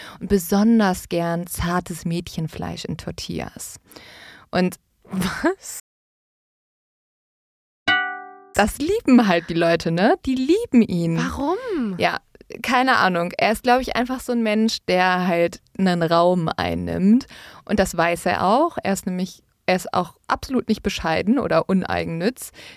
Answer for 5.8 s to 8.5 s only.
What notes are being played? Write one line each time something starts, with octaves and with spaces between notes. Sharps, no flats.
G4 F#5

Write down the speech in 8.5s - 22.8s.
Das lieben halt die Leute, ne? Die lieben ihn. Warum? Ja, keine Ahnung. Er ist, glaube ich, einfach so ein Mensch, der halt einen Raum einnimmt. Und das weiß er auch. Er ist nämlich, er ist auch absolut nicht bescheiden oder uneigennütz.